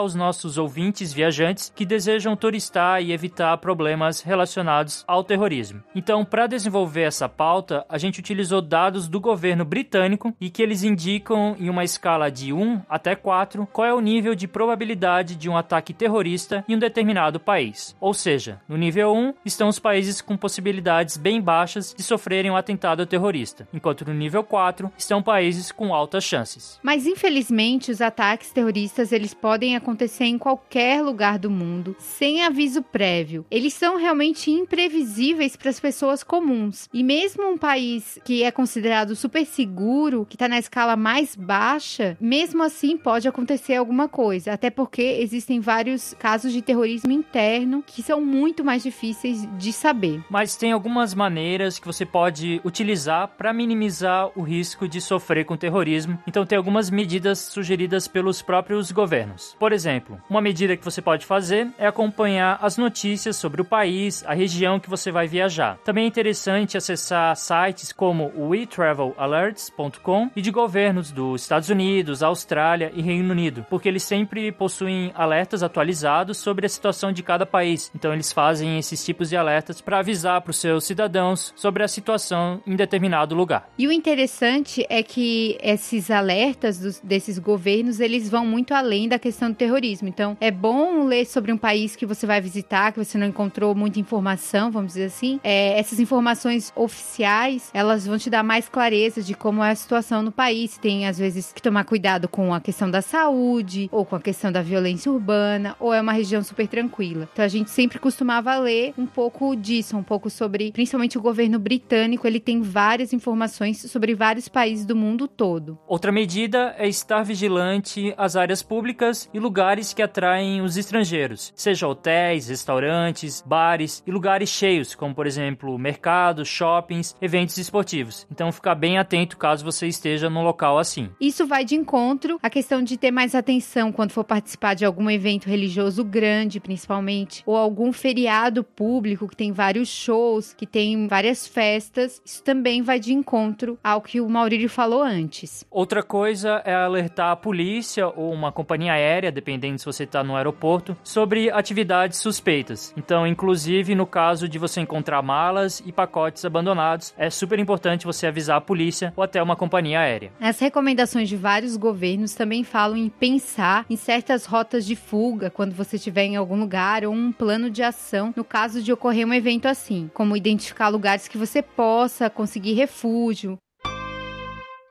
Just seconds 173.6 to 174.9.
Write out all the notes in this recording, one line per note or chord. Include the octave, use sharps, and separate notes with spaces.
G#1 G#2 C5 D6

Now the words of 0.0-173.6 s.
os nossos ouvintes viajantes que desejam turistar e evitar problemas relacionados ao terrorismo. Então, para desenvolver essa pauta, a gente utilizou dados do governo britânico e que eles indicam em uma escala de 1 até 4 qual é o nível de probabilidade de um ataque terrorista em um determinado país. Ou seja, no nível 1 estão os países com possibilidades bem baixas de sofrerem um atentado terrorista, enquanto no nível 4 estão países países com altas chances. Mas infelizmente, os ataques terroristas eles podem acontecer em qualquer lugar do mundo, sem aviso prévio. Eles são realmente imprevisíveis para as pessoas comuns. E mesmo um país que é considerado super seguro, que está na escala mais baixa, mesmo assim pode acontecer alguma coisa, até porque existem vários casos de terrorismo interno que são muito mais difíceis de saber. Mas tem algumas maneiras que você pode utilizar para minimizar o risco de sofrer com terrorismo, então tem algumas medidas sugeridas pelos próprios governos. Por exemplo, uma medida que você pode fazer é acompanhar as notícias sobre o país, a região que você vai viajar. Também é interessante acessar sites como o weTravelAlerts.com e de governos dos Estados Unidos, Austrália e Reino Unido, porque eles sempre possuem alertas atualizados sobre a situação de cada país. Então eles fazem esses tipos de alertas para avisar para os seus cidadãos sobre a situação em determinado lugar. E o interessante é que esses alertas dos, desses governos, eles vão muito além da questão do terrorismo. Então, é bom ler sobre um país que você vai visitar, que você não encontrou muita informação, vamos dizer assim. É, essas informações oficiais, elas vão te dar mais clareza de como é a situação no país. Tem, às vezes, que tomar cuidado com a questão da saúde, ou com a questão da violência urbana, ou é uma região super tranquila. Então, a gente sempre costumava ler um pouco disso, um pouco sobre, principalmente o governo britânico, ele tem várias informações sobre vários países do mundo mundo todo. Outra medida é estar vigilante às áreas públicas e lugares que atraem os estrangeiros, seja hotéis, restaurantes, bares e lugares cheios, como por exemplo mercados, shoppings, eventos esportivos. Então ficar bem atento caso você esteja num local assim. Isso vai de encontro à questão de ter mais atenção quando for participar de algum evento religioso grande, principalmente, ou algum feriado público que tem vários shows, que tem várias festas. Isso também vai de encontro ao que o Maurílio falou antes antes. Outra coisa é alertar a polícia ou uma companhia aérea, dependendo se você está no aeroporto, sobre atividades suspeitas. Então, inclusive no caso de você encontrar malas e pacotes abandonados, é super importante você avisar a polícia ou até uma companhia aérea. As recomendações de vários governos também falam em pensar em certas rotas de fuga quando você estiver em algum lugar ou um plano de ação no caso de ocorrer um evento assim, como identificar lugares que você possa conseguir refúgio.